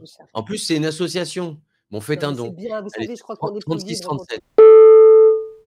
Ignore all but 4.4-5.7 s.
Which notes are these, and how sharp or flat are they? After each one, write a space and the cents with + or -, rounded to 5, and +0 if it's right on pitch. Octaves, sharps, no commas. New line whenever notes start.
A4 +0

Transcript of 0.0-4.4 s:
je. En plus, c'est une association. Bon, faites Non, un don. Bien, vous Allez, savez, je crois qu'on est plus 36, libre quand on 37.